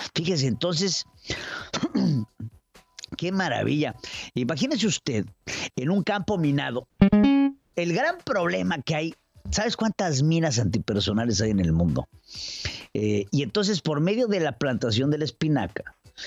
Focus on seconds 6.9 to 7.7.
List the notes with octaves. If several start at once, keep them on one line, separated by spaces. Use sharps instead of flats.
G3
G#3
C#4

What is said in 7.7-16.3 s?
El gran problema que hay, ¿sabes cuántas minas antipersonales hay en el mundo? Eh, y entonces por medio de la plantación de la espinaca,